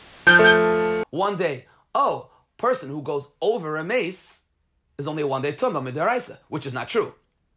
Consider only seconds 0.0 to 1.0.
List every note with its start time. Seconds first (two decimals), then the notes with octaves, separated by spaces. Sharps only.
0.27 F3 G6
0.39 A3 G6